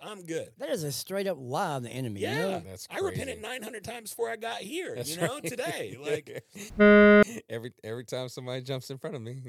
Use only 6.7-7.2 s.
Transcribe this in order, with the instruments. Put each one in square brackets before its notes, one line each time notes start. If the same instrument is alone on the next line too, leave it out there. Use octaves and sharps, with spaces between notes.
[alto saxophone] G#3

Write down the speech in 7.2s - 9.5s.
every every time somebody jumps in front of me,